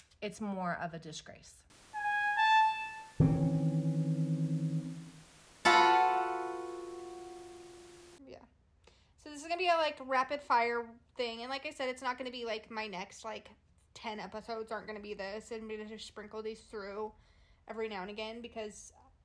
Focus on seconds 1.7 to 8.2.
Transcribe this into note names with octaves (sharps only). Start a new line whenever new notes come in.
G#5
A5
D#3 E3 C4 C#4
F4 F#4 A4 B4 F#5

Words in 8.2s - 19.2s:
Yeah. So this is gonna be a like rapid fire thing, and like I said, it's not gonna be like my next like 10 episodes aren't going to be this and maybe just sprinkle these through every now and again because